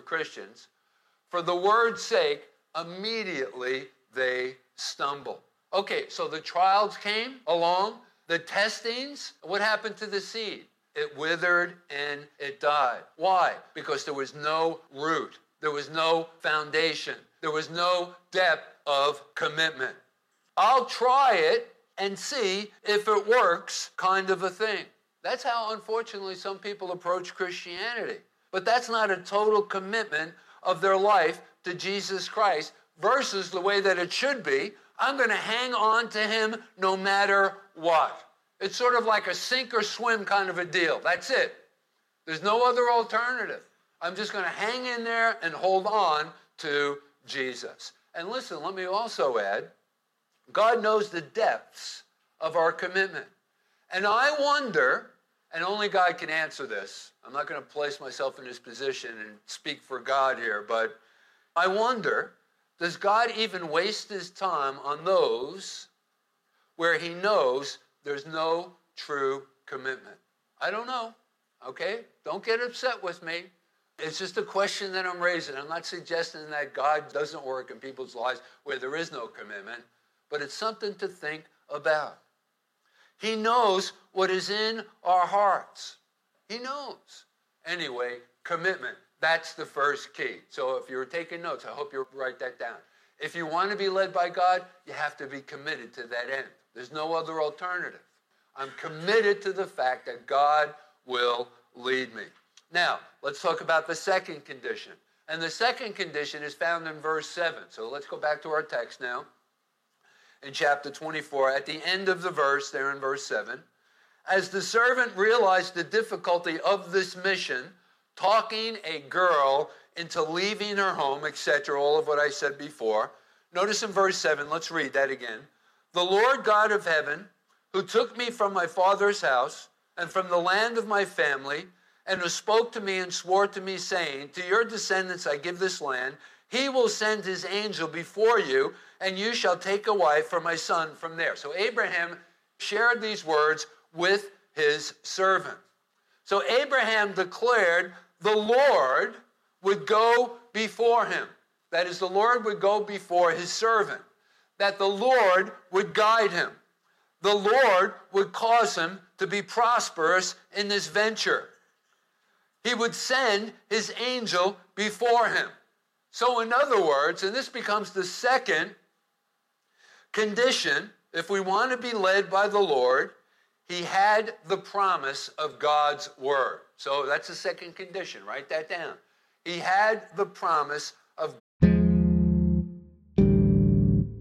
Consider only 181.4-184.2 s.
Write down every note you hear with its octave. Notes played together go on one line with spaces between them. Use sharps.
D#2 F3 G#3
A1 D2 G3